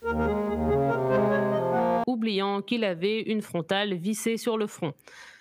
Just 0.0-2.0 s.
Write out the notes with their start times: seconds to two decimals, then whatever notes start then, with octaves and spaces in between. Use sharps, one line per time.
0.04 D#2 A#4
0.19 A#4
0.25 G#3 G#4
0.47 D#2 G#4
0.67 C#3 G#4
0.88 C3 A#4
1.10 G#3 C5
1.30 C3 C#5
1.51 F3 D#5
1.72 A#3 F#5